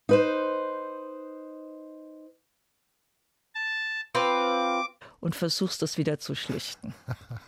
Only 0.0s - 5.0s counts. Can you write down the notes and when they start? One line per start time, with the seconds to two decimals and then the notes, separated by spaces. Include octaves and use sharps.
0.09 D#4 B4 C5
3.55 A5
4.15 C4 F4 B4 D6